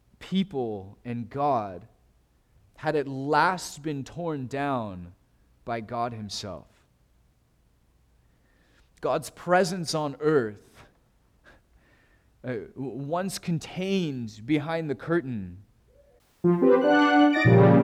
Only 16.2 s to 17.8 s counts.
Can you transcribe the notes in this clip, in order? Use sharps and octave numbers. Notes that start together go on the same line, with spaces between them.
F3
C4 G4 B4 C5
D4 F#5 F#6
D#4 D#5 A6 A#6 D7
A#2 C#3 F3 G3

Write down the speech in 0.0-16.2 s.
people and God had at last been torn down by God Himself. God's presence on earth, uh, once contained behind the curtain,